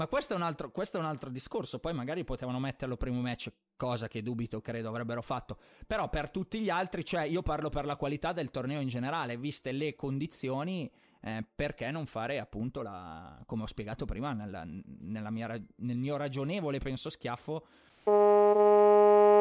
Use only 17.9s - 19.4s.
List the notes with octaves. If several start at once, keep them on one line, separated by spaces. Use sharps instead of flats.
G#3
G#3